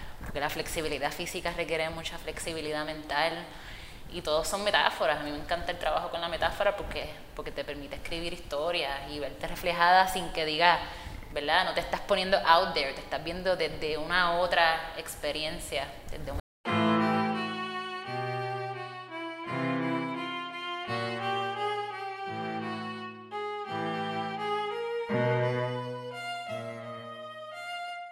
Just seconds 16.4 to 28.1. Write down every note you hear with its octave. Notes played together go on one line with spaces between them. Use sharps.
A2 E3 F4
G4
F#4
B2 G4
F#4
E4
C3 E3 F4
E4
F4
F4
A#2 F#4
G4
G#4
G4
A2 E3
F#4
G#4
A2 E3 G4
G#4
A#4
B2
B4
F5
A#2 E5
D#5
F5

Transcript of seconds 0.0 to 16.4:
porque la flexibilidad física requiere mucha flexibilidad mental y todos son metáforas. A mí me encanta el trabajo con la metáfora porque, porque te permite escribir historias y verte reflejada sin que diga, ¿verdad? No te estás poniendo out there, te estás viendo desde una otra experiencia, desde un